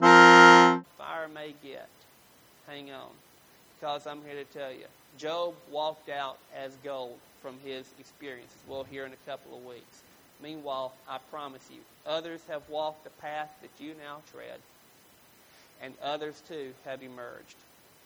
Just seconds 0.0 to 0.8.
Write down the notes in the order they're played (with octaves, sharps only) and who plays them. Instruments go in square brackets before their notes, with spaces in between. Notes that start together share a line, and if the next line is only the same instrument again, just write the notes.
[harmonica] F3 C4 A#4